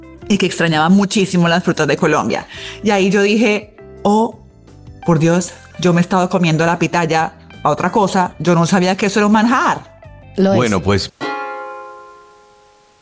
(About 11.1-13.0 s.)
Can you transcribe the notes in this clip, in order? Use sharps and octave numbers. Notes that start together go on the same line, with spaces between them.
C#4 D4 F4 F#4 G#4 C5